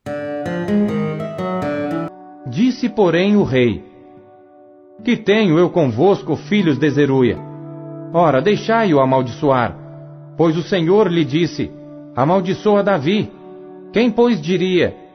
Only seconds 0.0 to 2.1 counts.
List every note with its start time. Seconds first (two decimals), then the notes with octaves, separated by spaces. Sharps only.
0.06 D3
0.46 F3
0.68 G#3
0.88 D#3
1.20 E5
1.38 F#3
1.62 D3
1.91 E3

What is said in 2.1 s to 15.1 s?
Disse, porém, o rei: Que tenho eu convosco, filhos de Zeruia? Ora, deixai-o amaldiçoar. Pois o Senhor lhe disse: Amaldiçoa Davi. Quem, pois, diria: